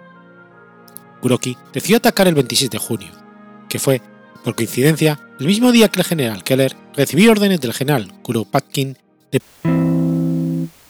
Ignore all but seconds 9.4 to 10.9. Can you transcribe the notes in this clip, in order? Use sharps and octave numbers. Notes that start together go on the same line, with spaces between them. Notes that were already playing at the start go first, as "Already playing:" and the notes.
E3 C4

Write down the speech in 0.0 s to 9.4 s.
Kuroki decidió atacar el 26 de junio, que fue, por coincidencia, el mismo día que el general Keller recibió órdenes del general Kuropatkin de